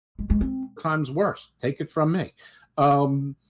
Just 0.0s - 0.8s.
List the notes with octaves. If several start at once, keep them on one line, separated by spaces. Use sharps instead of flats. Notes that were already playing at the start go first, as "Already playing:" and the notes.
G#3
G#3
C4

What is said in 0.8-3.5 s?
times worse. Take it from me. Um,